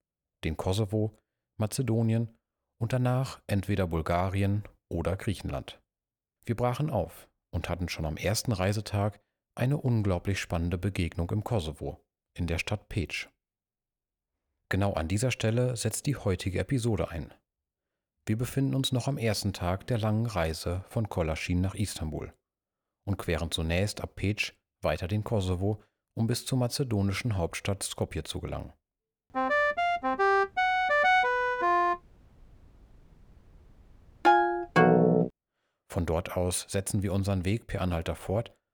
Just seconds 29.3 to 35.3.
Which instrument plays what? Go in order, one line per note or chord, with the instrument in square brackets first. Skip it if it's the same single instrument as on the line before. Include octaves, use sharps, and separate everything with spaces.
[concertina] C4
D5
F5
C4
G4
F#5
D5
F#5
B4
F4
[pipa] F4 G#5
[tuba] B1 [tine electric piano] E3 F3 A4 [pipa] A#3 F#4